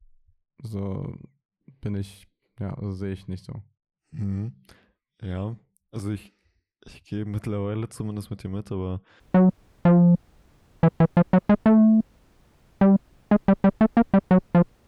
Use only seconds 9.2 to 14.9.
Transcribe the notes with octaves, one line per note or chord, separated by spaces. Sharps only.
F#3
F3
E3
E3
F3
F#3
G#3
A3
G3
G#3
G3
G3
A3
A#3
G3
F#3
F3